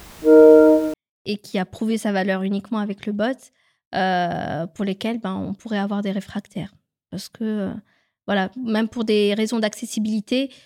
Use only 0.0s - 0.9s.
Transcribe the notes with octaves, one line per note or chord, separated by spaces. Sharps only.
D#4 A#4